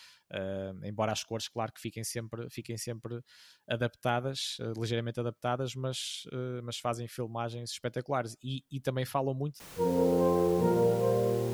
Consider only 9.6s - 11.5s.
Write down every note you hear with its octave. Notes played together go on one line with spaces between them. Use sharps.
F2 F3 C4 A#4
C5
A#2 G3 A#3 A#4
C5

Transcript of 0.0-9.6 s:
Uh, embora as cores, claro que fiquem sempre, fiquem sempre adaptadas, uh, ligeiramente adaptadas, mas, uh, mas fazem filmagens espetaculares e, e também falam muito